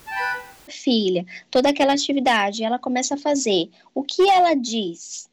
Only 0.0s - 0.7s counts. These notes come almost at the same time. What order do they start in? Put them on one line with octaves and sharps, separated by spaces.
A5 G5 B5 B4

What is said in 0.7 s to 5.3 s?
filha toda aquela atividade, ela começa a fazer. O que ela diz?